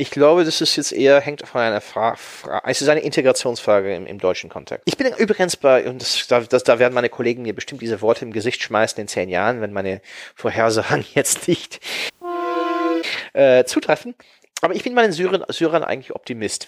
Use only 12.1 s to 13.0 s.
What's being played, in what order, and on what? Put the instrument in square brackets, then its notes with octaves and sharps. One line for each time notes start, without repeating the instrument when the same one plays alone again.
[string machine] E4 B4 [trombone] F4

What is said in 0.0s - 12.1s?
Ich glaube, das ist jetzt eher, hängt von einer Frage, es ist eine Integrationsfrage im, im deutschen Kontext. Ich bin übrigens bei, und das, das, da werden meine Kollegen mir bestimmt diese Worte im Gesicht schmeißen in zehn Jahren, wenn meine Vorhersagen jetzt nicht